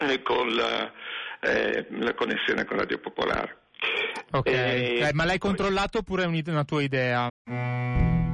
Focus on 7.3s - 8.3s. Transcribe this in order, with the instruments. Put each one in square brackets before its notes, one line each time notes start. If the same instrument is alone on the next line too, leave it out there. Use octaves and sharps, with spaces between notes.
[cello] B2
[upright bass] D3 E3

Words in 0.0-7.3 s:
con la, eh, la connessione con Radio Popolare. Ok. Eh, ma l'hai controllato oppure è un- una tua idea?